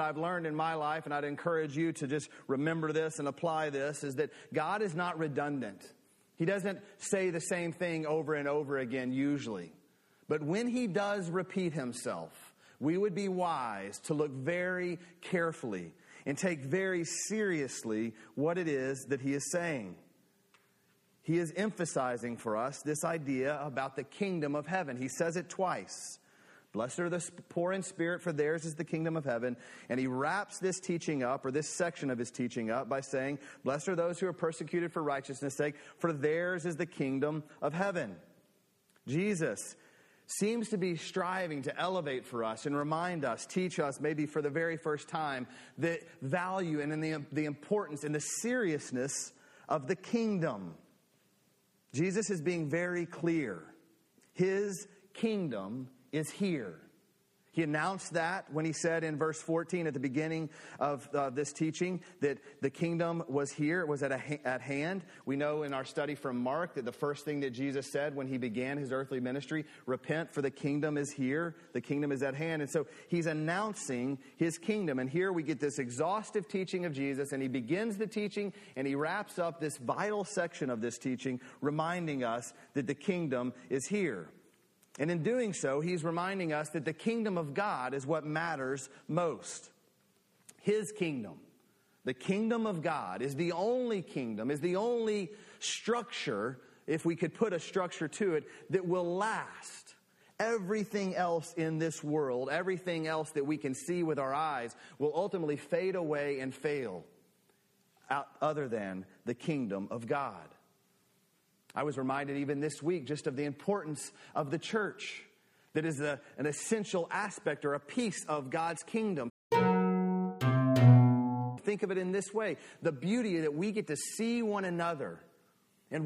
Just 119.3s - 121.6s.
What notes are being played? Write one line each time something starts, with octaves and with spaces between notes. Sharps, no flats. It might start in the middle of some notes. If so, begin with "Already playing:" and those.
F#3 A#4
C3
B2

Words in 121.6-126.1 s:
Think of it in this way the beauty that we get to see one another and